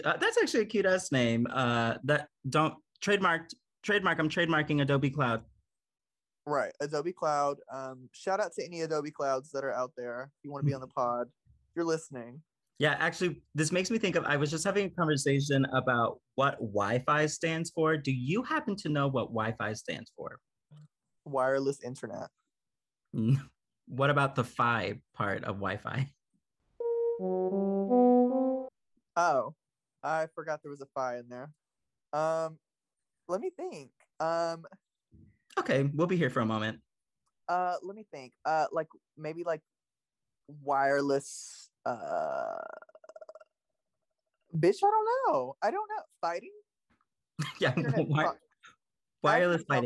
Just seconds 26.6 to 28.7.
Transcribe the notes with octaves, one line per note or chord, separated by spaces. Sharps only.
A#4
F#3
G3
B3
C4